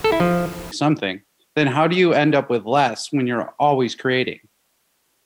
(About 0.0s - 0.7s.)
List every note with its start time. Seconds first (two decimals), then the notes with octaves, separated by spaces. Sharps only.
0.04 A4
0.12 E4
0.20 F3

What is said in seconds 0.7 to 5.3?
something, then how do you end up with less when you're always creating?